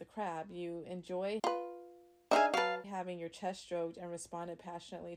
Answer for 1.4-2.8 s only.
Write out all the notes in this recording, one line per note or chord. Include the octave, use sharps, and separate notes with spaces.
F4 B4
D4 D#4 G#4 E5 F5 G#5
F#3 B4 F5 A5